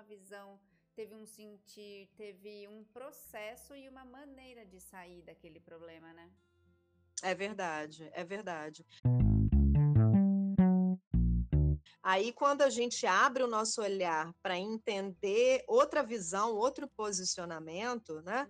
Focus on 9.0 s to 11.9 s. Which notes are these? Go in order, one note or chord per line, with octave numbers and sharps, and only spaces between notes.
B2
G#1
C#2
D3
A2
G3
F#3
A#1
D2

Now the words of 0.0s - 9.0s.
visão, teve um sentir, teve um processo e uma maneira de sair daquele problema, né? É verdade, é verdade.